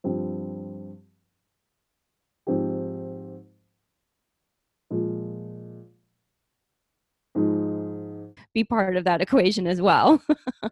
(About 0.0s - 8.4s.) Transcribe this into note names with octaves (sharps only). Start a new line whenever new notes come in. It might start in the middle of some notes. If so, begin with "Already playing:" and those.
G2 F3 C4 G4
G#2 F3 C4 G4
A#2 F3 G#3
G#2 F3 G#3 D#4